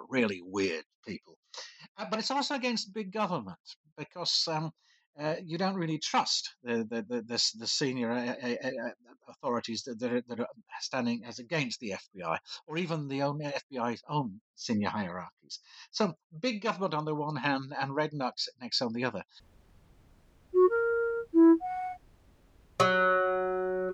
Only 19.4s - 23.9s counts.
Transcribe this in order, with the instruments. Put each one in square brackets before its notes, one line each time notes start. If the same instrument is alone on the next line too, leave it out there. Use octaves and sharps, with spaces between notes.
[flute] F#4
A#4
E4
F#5
[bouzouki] F#3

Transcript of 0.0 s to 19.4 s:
of really weird people. Uh, but it's also against big government because um, uh, you don't really trust the the the, the, the senior uh, uh, uh authorities that, that are, that, are, standing as against the FBI or even the own FBI's own senior hierarchies. So big government on the one hand and rednecks next on the other